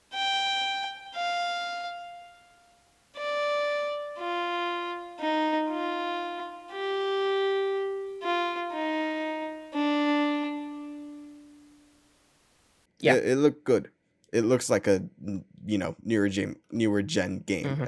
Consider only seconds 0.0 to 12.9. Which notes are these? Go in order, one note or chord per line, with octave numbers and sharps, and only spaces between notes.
G5
F5
D5
F4
D#4
F4
G4
F4
D#4
D4